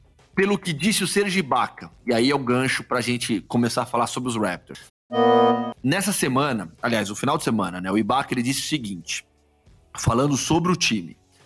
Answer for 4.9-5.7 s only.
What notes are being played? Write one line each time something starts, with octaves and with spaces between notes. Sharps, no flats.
A#2 A#3 B3 D#5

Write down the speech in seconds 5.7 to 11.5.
Nessa semana, aliás, o final de semana, né? O Ibaka ele disse o seguinte, falando sobre o time.